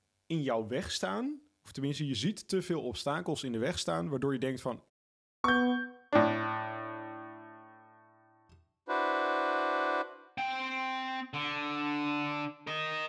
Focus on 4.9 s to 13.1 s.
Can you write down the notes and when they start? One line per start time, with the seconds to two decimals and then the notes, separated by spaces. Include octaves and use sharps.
5.44 B3 C#6 G6
6.13 A2 D4
8.89 D4 E4 F#4 B4 C5
10.38 C4 G5
11.34 D3
12.67 A#4 D#5